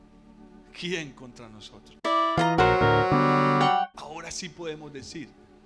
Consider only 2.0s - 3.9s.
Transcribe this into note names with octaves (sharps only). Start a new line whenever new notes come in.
E4 D5
E3 F4 D#5 A#5
A#1 F#3 F#4 A#4 C5
D2 A2 A#4
D3 G3 B3
C#5 F#5 G5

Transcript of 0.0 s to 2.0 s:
¿quién contra nosotros?